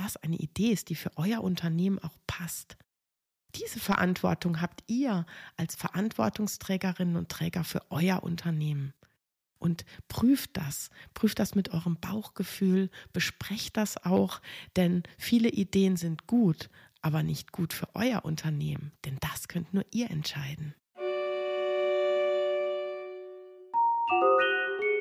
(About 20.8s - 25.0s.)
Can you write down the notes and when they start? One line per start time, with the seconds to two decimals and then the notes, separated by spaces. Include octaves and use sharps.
20.97 F#4 D5
23.74 A#5
24.08 F4 F#5 D6 E7 F7
24.21 G4 C5 D#6
24.38 F#6 A#6 D#7 F7 G7
24.67 G4
24.79 G#4 C#7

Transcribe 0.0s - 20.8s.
das eine Idee ist, die für euer Unternehmen auch passt. Diese Verantwortung habt ihr als Verantwortungsträgerinnen und Träger für euer Unternehmen. Und prüft das, prüft das mit eurem Bauchgefühl, besprecht das auch, denn viele Ideen sind gut, aber nicht gut für euer Unternehmen, denn das könnt nur ihr entscheiden.